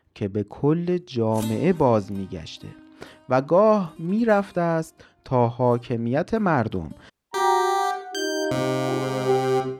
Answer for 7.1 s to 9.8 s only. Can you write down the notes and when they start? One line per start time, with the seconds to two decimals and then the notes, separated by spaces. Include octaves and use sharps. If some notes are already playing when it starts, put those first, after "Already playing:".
7.34 F#4 G4 G5 A#5
7.77 F#5
8.15 D#4 F4 G4 G6
8.51 C3
8.90 G#2
9.26 G4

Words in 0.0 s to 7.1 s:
که به کل جامعه باز میگشته و گاه می‌رفته است تا حاکمیت مردم